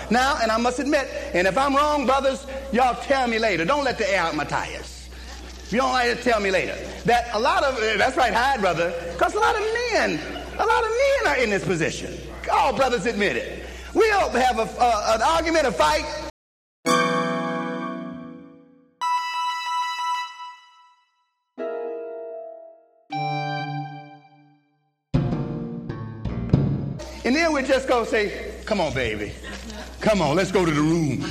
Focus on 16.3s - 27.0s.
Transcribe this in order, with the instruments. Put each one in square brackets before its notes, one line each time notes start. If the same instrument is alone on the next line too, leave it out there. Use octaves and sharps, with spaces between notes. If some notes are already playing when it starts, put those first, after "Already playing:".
[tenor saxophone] E3 [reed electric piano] F#3 B3 C#4 [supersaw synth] C#6 D6 G6
[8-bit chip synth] B5 E6
[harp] E4 F4 G#4 A#4 D#5 E5
[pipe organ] D3 [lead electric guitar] G5
[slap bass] F#1 A#2 E3 F3
D3 F3 A#3
A2
A#1 G2
G#2 C#3 F#3 G3